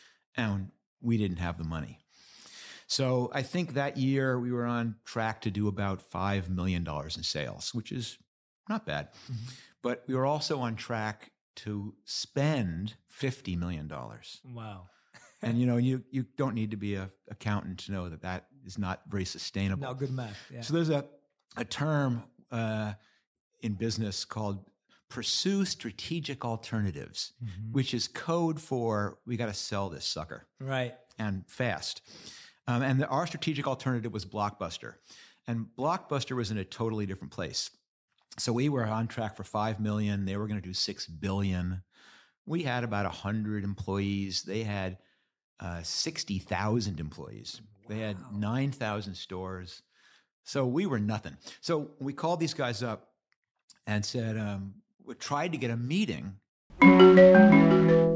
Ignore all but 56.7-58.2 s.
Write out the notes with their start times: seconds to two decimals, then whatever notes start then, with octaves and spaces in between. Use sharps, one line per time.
56.82 F#3 C#4
57.00 F#4
57.17 F#3 C#5
57.35 G#3
57.52 E3 C#4
57.71 F#4
57.88 B4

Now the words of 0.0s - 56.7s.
And we didn't have the money. So I think that year we were on track to do about $5 million in sales, which is not bad. Mm-hmm. But we were also on track to spend $50 million. Wow. and you know, you, you don't need to be a accountant to know that that is not very sustainable. No, good math. Yeah. So there's a, a term uh, in business called pursue strategic alternatives, mm-hmm. which is code for we got to sell this sucker. Right. And fast. Um, and the, our strategic alternative was Blockbuster. And Blockbuster was in a totally different place. So we were on track for 5 million. They were going to do 6 billion. We had about 100 employees. They had uh, 60,000 employees. Wow. They had 9,000 stores. So we were nothing. So we called these guys up and said, um, we tried to get a meeting,